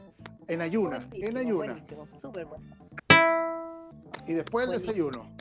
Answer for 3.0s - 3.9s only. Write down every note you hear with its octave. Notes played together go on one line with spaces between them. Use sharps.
E4